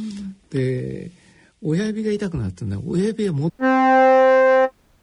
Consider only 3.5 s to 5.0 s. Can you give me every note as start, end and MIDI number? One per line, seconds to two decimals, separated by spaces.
3.62 4.65 60